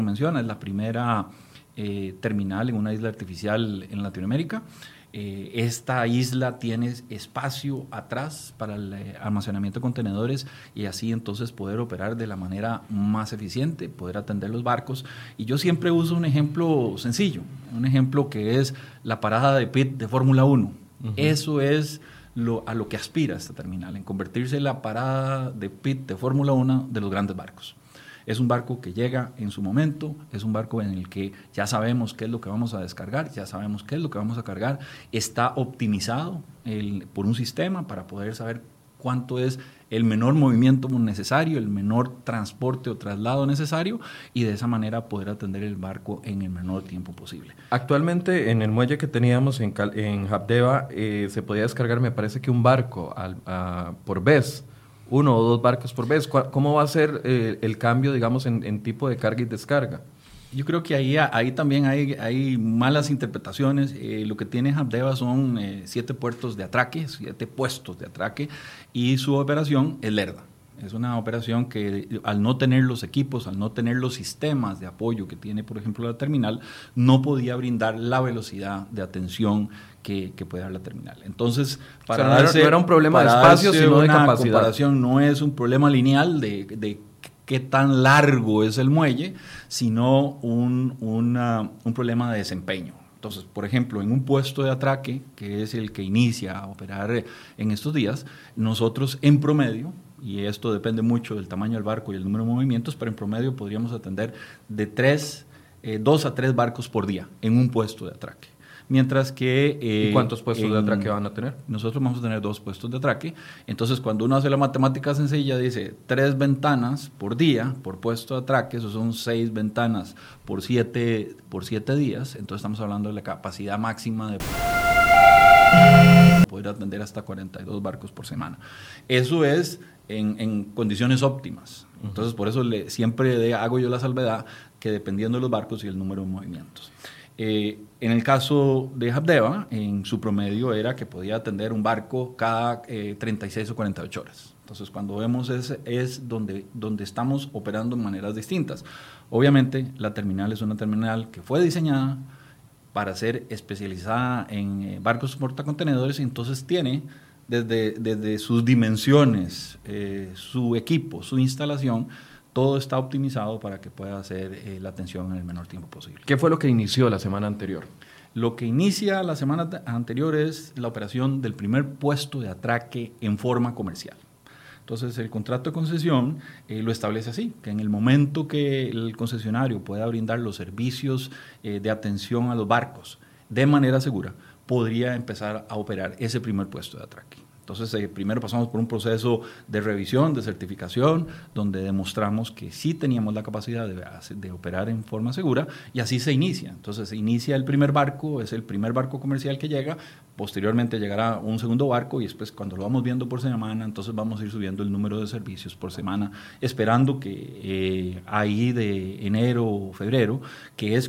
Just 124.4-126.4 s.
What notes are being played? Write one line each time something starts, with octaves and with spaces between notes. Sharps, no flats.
F5
G5
C#3 F3